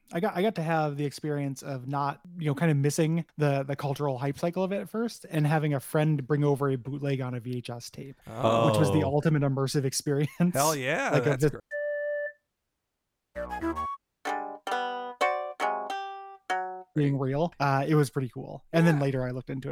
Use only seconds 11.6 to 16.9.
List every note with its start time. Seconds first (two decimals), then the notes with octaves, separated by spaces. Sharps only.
11.71 D5
13.36 B1 D5
13.50 G#5
13.61 D#2 E4
13.76 C#6
14.25 D3 G3 G#3
14.67 G3 B3
15.21 F#4 C5 D5
15.60 C3 F#3 G#3
15.90 G4
16.50 F#3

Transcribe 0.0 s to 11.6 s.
I got I got to have the experience of not you know kind of missing the the cultural hype cycle of it at first, and having a friend bring over a bootleg on a VHS tape, which was the Oh. ultimate immersive experience. Hell yeah, like of that's this great.